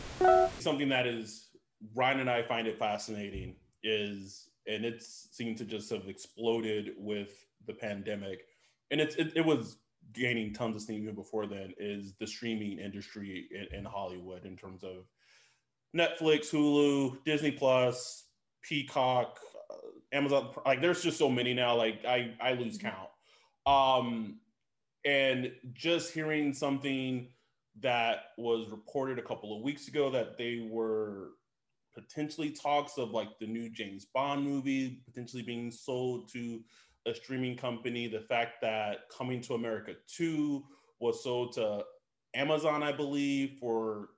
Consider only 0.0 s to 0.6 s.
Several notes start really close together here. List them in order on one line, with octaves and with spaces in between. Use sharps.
F#4 F#5 E5